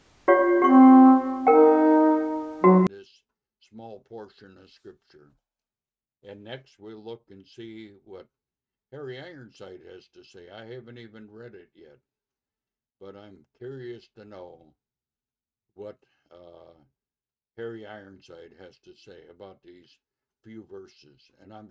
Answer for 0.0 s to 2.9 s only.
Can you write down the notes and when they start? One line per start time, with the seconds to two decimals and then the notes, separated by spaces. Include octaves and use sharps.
0.28 F4 G4 C#5
0.62 C4 G4 C#6
1.47 D#4 A#4 G5
2.64 F#3 F#4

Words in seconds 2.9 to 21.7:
this small portion of Scripture. And next we'll look and see what Harry Ironside has to say. I haven't even read it yet, but I'm curious to know what uh, Harry Ironside has to say about these few verses. And I'm